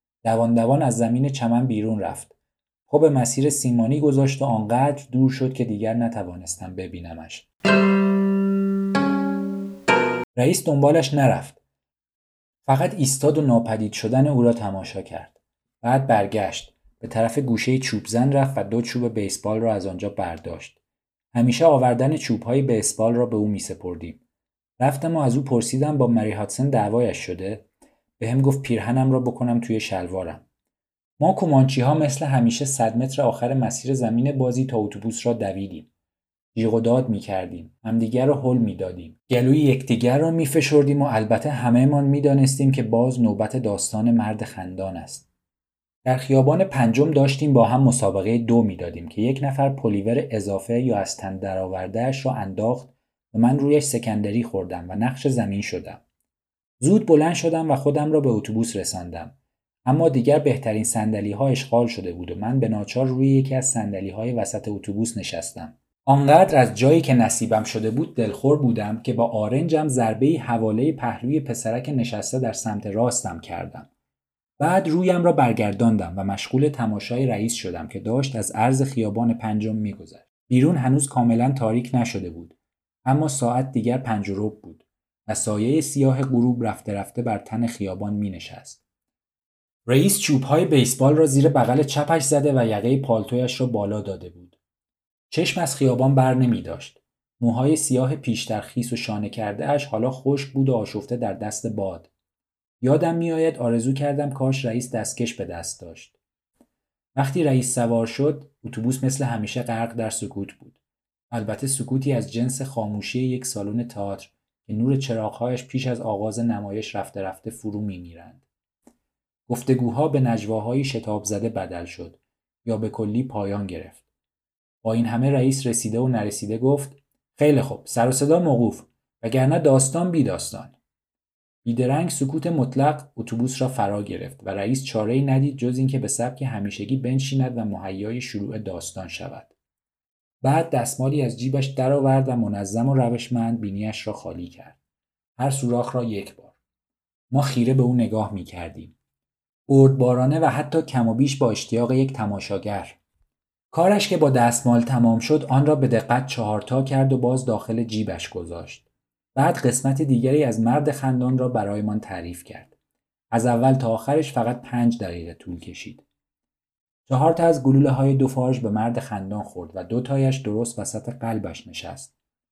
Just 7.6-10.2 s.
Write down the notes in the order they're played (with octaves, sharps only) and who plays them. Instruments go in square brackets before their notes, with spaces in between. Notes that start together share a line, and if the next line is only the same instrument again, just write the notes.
[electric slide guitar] G3 [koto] C5 E5 F5
[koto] C#4
B2 F3 A#4